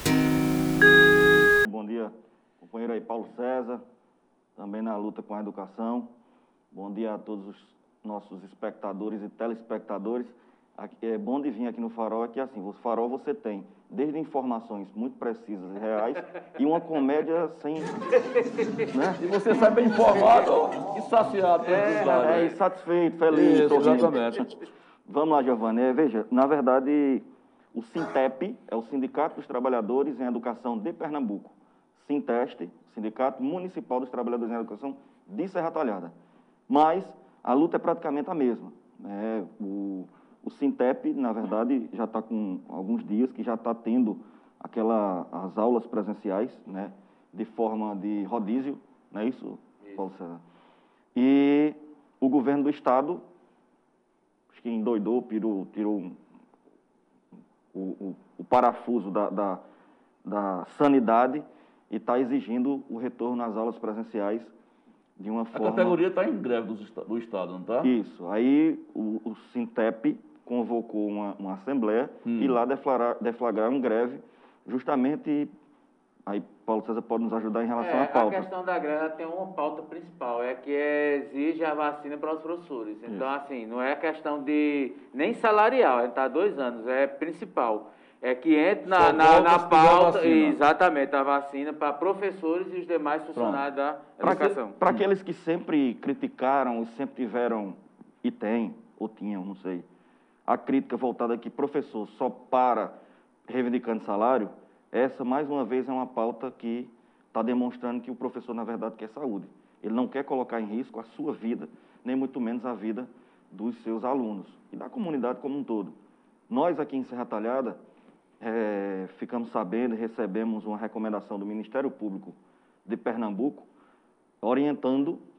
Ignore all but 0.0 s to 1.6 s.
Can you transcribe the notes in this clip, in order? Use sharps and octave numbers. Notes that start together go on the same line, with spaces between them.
D#3 F#3 C4
G#4 G#6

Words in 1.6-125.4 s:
Bom dia, companheiro aí, Paulo César. Também na luta com a educação. Bom dia a todos os nossos espectadores e telespectadores. Aqui, é bom de vir aqui no Farol é que assim, o Farol você tem desde informações muito precisas e reais e uma comédia sem. Né? E você sai bem informado e saciado. É, é, e satisfeito, feliz. Isso, exatamente. Vamos lá, Giovanni. É, veja, na verdade, o Sintep é o Sindicato dos Trabalhadores em Educação de Pernambuco. Sinteste, Sindicato Municipal dos Trabalhadores em Educação de Serra Talhada. Mas a luta é praticamente a mesma. Né? O o Sintep, na verdade, já está com alguns dias que já está tendo aquela, as aulas presenciais, né, de forma de rodízio, não é isso, isso. Paulo César? E o governo do estado, acho que endoidou, tirou, tirou o, o, o parafuso da, da, da sanidade e está exigindo o retorno nas aulas presenciais de uma forma... A categoria está em greve do, do Estado, não está? Isso. Aí o, o Sintep convocou uma, uma assembleia hum. e lá deflagrar, deflagraram greve, justamente. Aí Paulo César pode nos ajudar em relação é, à pauta. A questão da greve tem uma pauta principal, é que exige a vacina para os professores. Então, Isso. assim, não é questão de nem salarial, está dois anos, é principal. É que entra na, na, na pauta, exatamente, a vacina para professores e os demais funcionários Pronto. da educação. Para aqueles que sempre criticaram e sempre tiveram, e têm, ou tinham, não sei, a crítica voltada aqui, professor, só para reivindicando salário, essa, mais uma vez, é uma pauta que está demonstrando que o professor, na verdade, quer saúde. Ele não quer colocar em risco a sua vida, nem muito menos a vida dos seus alunos e da comunidade como um todo. Nós, aqui em Serra Talhada, é, ficamos sabendo recebemos uma recomendação do Ministério Público de Pernambuco, orientando